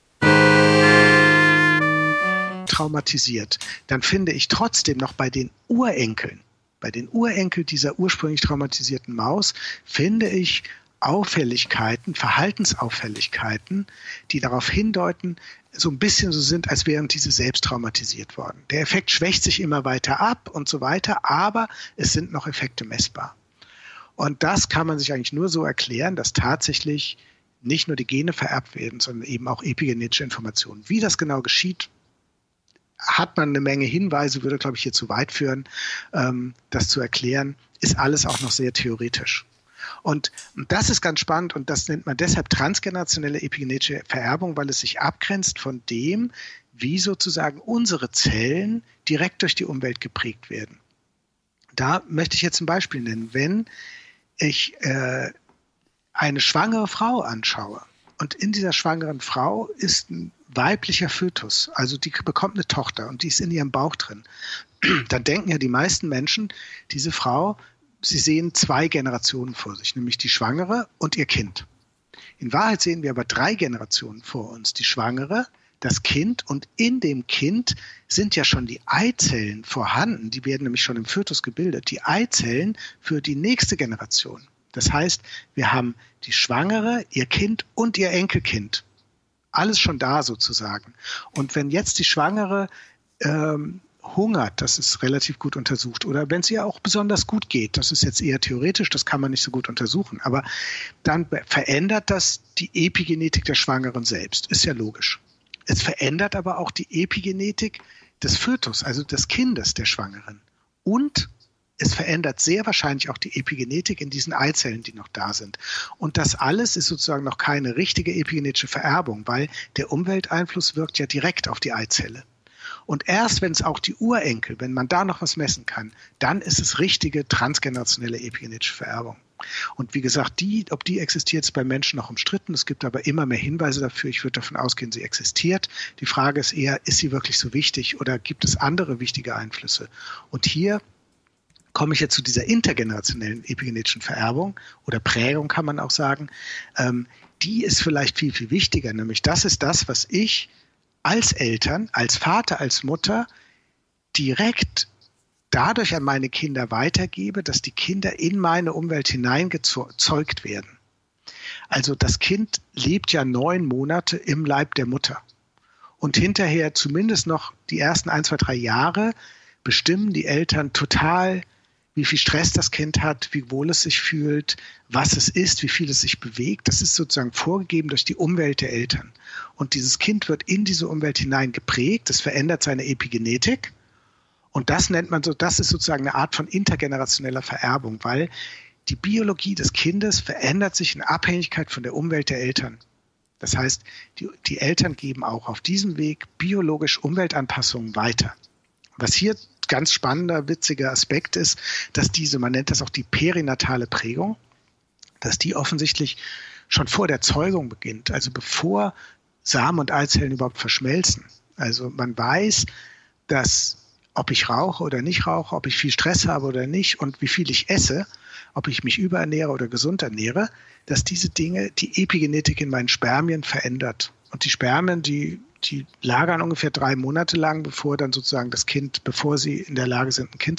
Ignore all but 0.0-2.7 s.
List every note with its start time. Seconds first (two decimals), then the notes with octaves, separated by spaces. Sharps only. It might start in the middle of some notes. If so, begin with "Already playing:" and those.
0.22 G#2 D#3 G4 B4 C5
0.82 F4
1.81 D5
2.20 F#3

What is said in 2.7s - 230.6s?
traumatisiert, dann finde ich trotzdem noch bei den Urenkeln, bei den Urenkel dieser ursprünglich traumatisierten Maus, finde ich Auffälligkeiten, Verhaltensauffälligkeiten, die darauf hindeuten, so ein bisschen so sind, als wären diese selbst traumatisiert worden. Der Effekt schwächt sich immer weiter ab und so weiter, aber es sind noch Effekte messbar. Und das kann man sich eigentlich nur so erklären, dass tatsächlich nicht nur die Gene vererbt werden, sondern eben auch epigenetische Informationen. Wie das genau geschieht, hat man eine Menge Hinweise, würde, glaube ich, hier zu weit führen, ähm, das zu erklären, ist alles auch noch sehr theoretisch. Und, und das ist ganz spannend und das nennt man deshalb transgenerationelle epigenetische Vererbung, weil es sich abgrenzt von dem, wie sozusagen unsere Zellen direkt durch die Umwelt geprägt werden. Da möchte ich jetzt ein Beispiel nennen. Wenn ich äh, eine schwangere Frau anschaue und in dieser schwangeren Frau ist ein weiblicher Fötus, also die bekommt eine Tochter und die ist in ihrem Bauch drin, dann denken ja die meisten Menschen, diese Frau, sie sehen zwei Generationen vor sich, nämlich die Schwangere und ihr Kind. In Wahrheit sehen wir aber drei Generationen vor uns. Die Schwangere, das Kind und in dem Kind sind ja schon die Eizellen vorhanden, die werden nämlich schon im Fötus gebildet, die Eizellen für die nächste Generation. Das heißt, wir haben die Schwangere, ihr Kind und ihr Enkelkind. Alles schon da sozusagen. Und wenn jetzt die Schwangere ähm, hungert, das ist relativ gut untersucht, oder wenn es ihr auch besonders gut geht, das ist jetzt eher theoretisch, das kann man nicht so gut untersuchen, aber dann verändert das die Epigenetik der Schwangeren selbst, ist ja logisch. Es verändert aber auch die Epigenetik des Fötus, also des Kindes der Schwangeren. Und es verändert sehr wahrscheinlich auch die Epigenetik in diesen Eizellen, die noch da sind. Und das alles ist sozusagen noch keine richtige epigenetische Vererbung, weil der Umwelteinfluss wirkt ja direkt auf die Eizelle. Und erst wenn es auch die Urenkel, wenn man da noch was messen kann, dann ist es richtige transgenerationelle epigenetische Vererbung. Und wie gesagt, die, ob die existiert, ist bei Menschen noch umstritten. Es gibt aber immer mehr Hinweise dafür. Ich würde davon ausgehen, sie existiert. Die Frage ist eher, ist sie wirklich so wichtig oder gibt es andere wichtige Einflüsse? Und hier komme ich jetzt zu dieser intergenerationellen epigenetischen Vererbung oder Prägung kann man auch sagen, ähm, die ist vielleicht viel, viel wichtiger. Nämlich das ist das, was ich als Eltern, als Vater, als Mutter direkt dadurch an meine Kinder weitergebe, dass die Kinder in meine Umwelt hineingezeugt werden. Also das Kind lebt ja neun Monate im Leib der Mutter. Und hinterher zumindest noch die ersten ein, zwei, drei Jahre bestimmen die Eltern total wie viel Stress das Kind hat, wie wohl es sich fühlt, was es ist, wie viel es sich bewegt. Das ist sozusagen vorgegeben durch die Umwelt der Eltern. Und dieses Kind wird in diese Umwelt hinein geprägt, es verändert seine Epigenetik. Und das nennt man so, das ist sozusagen eine Art von intergenerationeller Vererbung, weil die Biologie des Kindes verändert sich in Abhängigkeit von der Umwelt der Eltern. Das heißt, die, die Eltern geben auch auf diesem Weg biologisch Umweltanpassungen weiter. Was hier ganz spannender, witziger Aspekt ist, dass diese, man nennt das auch die perinatale Prägung, dass die offensichtlich schon vor der Zeugung beginnt, also bevor Samen und Eizellen überhaupt verschmelzen. Also man weiß, dass ob ich rauche oder nicht rauche, ob ich viel Stress habe oder nicht und wie viel ich esse, ob ich mich überernähre oder gesund ernähre, dass diese Dinge die Epigenetik in meinen Spermien verändert. Und die Spermien, die die lagern ungefähr drei Monate lang, bevor dann sozusagen das Kind, bevor sie in der Lage sind, ein Kind